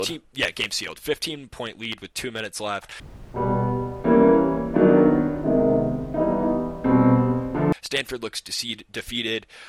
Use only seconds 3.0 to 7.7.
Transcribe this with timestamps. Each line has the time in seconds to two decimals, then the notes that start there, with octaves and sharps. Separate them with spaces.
3.34 B2 G3 B3
4.04 E3 G3 A#3 C#4
4.74 D#3 F#3 B3 D4
5.44 C3 D#3 G#3 B3
6.14 E3 G3 B3 D#4
6.84 B2 G3 C4
7.54 D3 F3 A3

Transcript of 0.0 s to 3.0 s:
15, yeah, game sealed. 15 point lead with two minutes left.